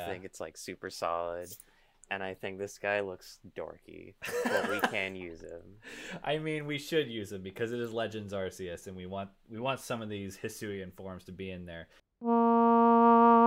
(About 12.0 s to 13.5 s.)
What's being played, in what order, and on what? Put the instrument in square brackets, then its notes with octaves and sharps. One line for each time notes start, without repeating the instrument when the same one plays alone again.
[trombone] A#3